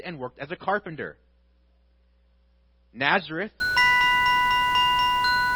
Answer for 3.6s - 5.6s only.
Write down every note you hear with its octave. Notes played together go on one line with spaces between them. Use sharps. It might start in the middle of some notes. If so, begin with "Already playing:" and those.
Already playing: F#6
B5 B6
B5
B5
B5
B5
B5
F#6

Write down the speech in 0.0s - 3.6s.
and worked as a carpenter. Nazareth